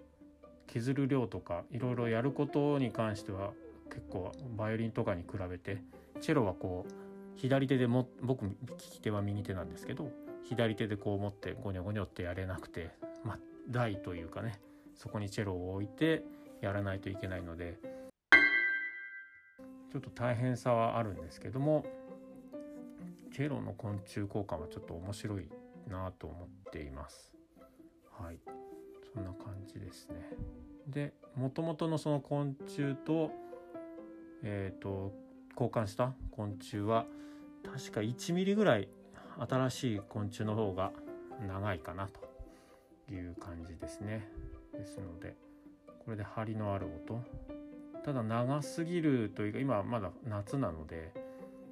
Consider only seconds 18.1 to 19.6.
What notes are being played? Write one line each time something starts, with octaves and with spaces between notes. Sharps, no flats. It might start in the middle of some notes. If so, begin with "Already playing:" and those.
G6 B6 C7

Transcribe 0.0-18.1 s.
削る量とかいろいろやることに関しては結構バイオリンとかに比べてチェロはこう左手でも僕利き手は右手なんですけど左手でこう持ってゴニョゴニョってやれなくてま台というかねそこにチェロを置いてやらないといけないので